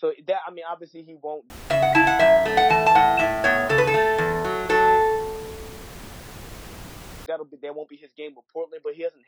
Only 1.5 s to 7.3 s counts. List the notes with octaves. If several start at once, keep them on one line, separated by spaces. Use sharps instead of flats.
C#3 E5
F#5
E4 A5
F#5
F#2 E5
A3
F#5
E3 A5
A5
A2 F#5
A2 E5
B3 C#5
C#3 A4
B4
A4
A3
E2
F#3
F#3 A4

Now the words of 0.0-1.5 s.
So that I mean, obviously he won't.